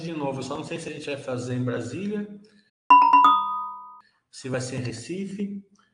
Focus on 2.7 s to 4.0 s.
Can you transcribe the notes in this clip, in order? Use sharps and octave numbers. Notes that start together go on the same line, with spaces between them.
B5
A#5
B5
D#6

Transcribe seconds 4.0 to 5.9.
se vai ser em Recife